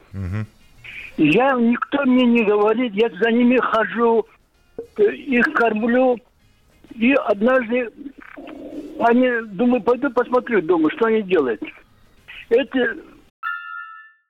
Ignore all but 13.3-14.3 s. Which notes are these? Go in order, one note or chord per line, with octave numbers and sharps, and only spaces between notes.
E6 F6 A6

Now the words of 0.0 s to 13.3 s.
Угу. Я, никто мне не говорит, я за ними хожу, их кормлю, и однажды они, думаю, пойду посмотрю дома, что они делают. Эти